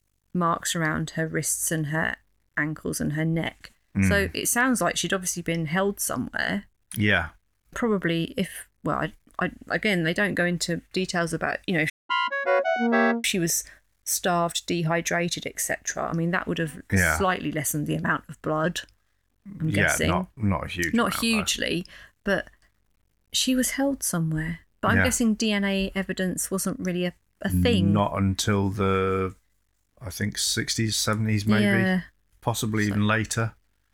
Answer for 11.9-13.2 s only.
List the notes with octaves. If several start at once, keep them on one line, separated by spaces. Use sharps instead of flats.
B5 C6 F6
C#5
F#4 B4 C#5 F5
E5 F#5
A#3
G4 C#5 E5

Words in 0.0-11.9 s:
marks around her wrists and her ankles and her neck. Mm. So it sounds like she'd obviously been held somewhere. Yeah. Probably if, well, I, I, again, they don't go into details about, you know, if